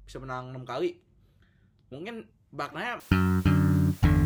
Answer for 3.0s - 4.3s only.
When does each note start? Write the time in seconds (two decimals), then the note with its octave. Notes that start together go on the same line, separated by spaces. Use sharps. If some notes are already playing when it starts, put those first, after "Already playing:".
3.12 F#2
3.46 F#2 D3
4.03 G1 E2 D3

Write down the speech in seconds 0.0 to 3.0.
bisa menang 6 kali. Mungkin Bagnaia